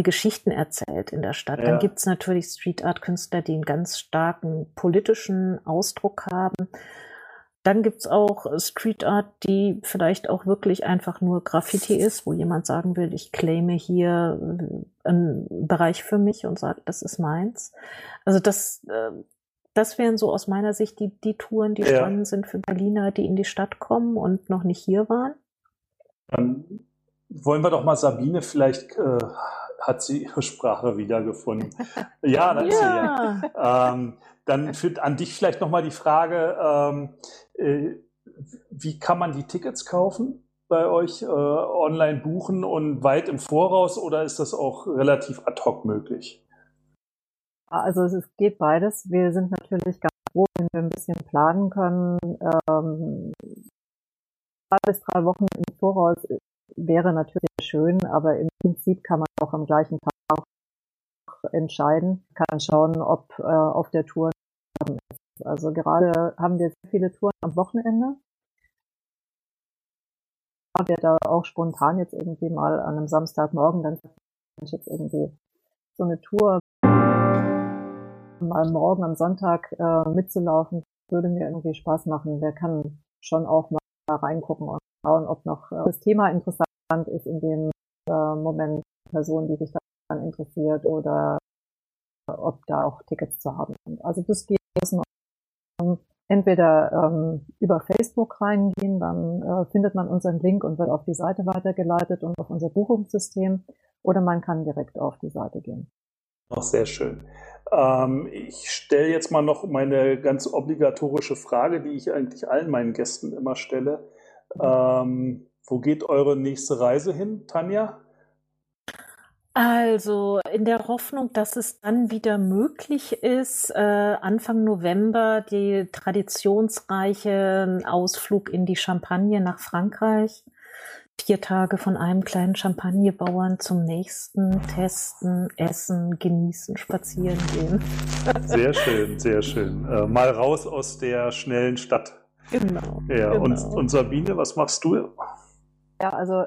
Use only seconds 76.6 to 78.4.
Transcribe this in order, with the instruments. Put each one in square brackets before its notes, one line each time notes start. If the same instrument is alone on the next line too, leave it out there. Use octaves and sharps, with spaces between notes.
[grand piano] A#2 G3 D4 G4 C5